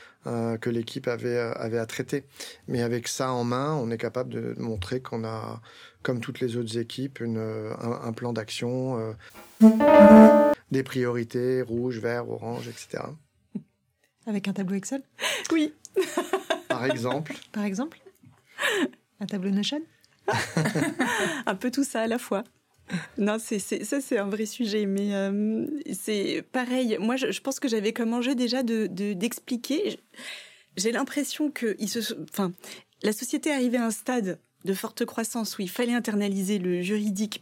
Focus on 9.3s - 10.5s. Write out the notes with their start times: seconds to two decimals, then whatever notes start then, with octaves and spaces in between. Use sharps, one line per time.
9.61 A3
9.80 D4
9.88 D#4
9.94 G#3 D4
10.08 A3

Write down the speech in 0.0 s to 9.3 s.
euh, que l'équipe avait avait à traiter. Mais avec ça en main, on est capable de montrer qu'on a, comme toutes les autres équipes, une, un, un plan d'action, euh,